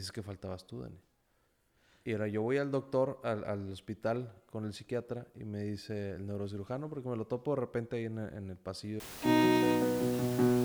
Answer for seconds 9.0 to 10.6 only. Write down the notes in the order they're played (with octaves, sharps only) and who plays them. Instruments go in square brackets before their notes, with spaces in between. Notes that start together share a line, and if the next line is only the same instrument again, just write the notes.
[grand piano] B2 [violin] D#4
[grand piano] F#3
B3
B3
B2
B2
B2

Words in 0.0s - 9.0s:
dices que faltabas tú, Dani. Y ahora yo voy al doctor, al, al, hospital con el psiquiatra y me dice el neurocirujano, porque me lo topo de repente ahí en, en el pasillo